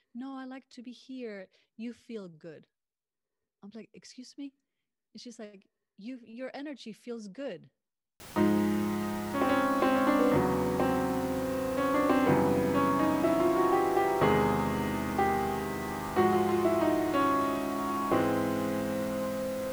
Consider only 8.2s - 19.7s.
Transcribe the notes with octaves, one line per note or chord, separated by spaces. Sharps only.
G#2 F3 G#3 D#4
C#4
C4
C#4
C4
C#4
D4
B3
E2 C#3 F#3
C4
C#4
D4
C4
F#2 C#3 E3 G3 B3
C#4
D#4
E4
F4
F#4
G4
G4
E2 C3 D#3 G#3 G#4
G4
G#2 F3 G#3 F#4
F4
F4
E4
D#4
C#4
G#2 E3 G#3 C4